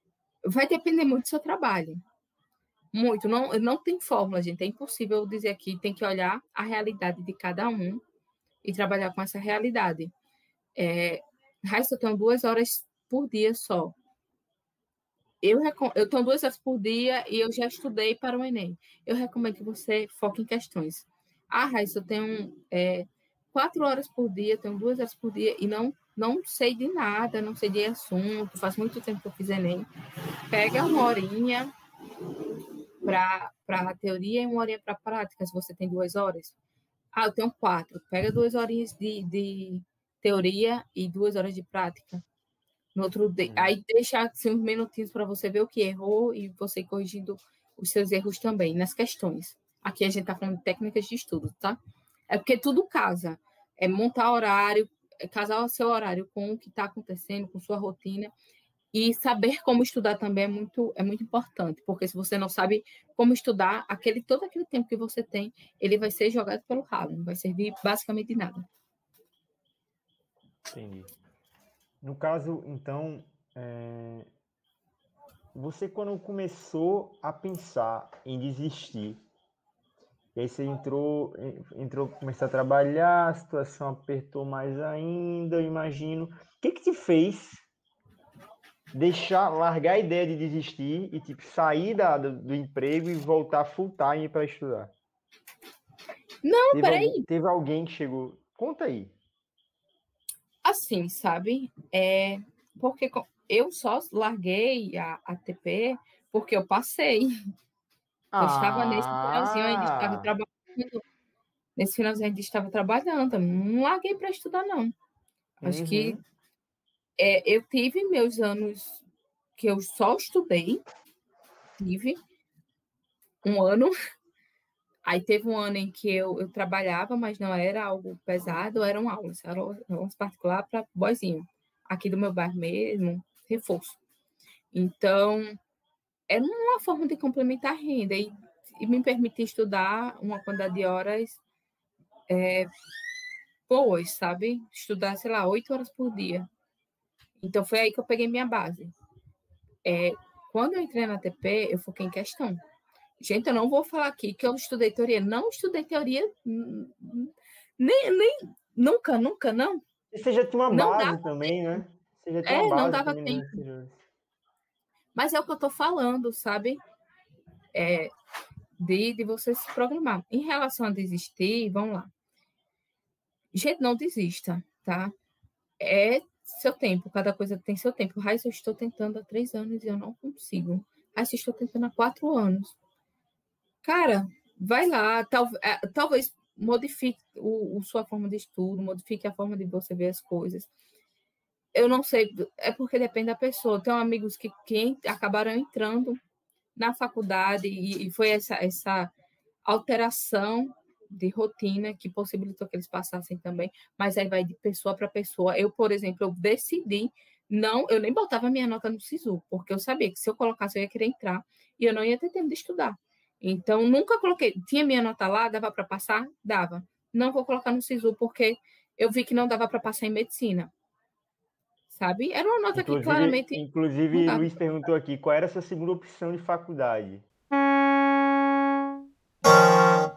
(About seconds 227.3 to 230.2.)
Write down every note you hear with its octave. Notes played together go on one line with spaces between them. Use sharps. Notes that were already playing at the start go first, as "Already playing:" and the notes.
C#4
D#3 F3 C#4